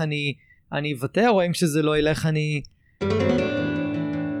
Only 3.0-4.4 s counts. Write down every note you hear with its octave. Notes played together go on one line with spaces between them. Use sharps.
G2 G3
A3
F#3 C4
B3
A2 D4
E3
A2
E3
A2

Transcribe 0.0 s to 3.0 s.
אני, אני אוותר, או האם כשזה לא ילך אני,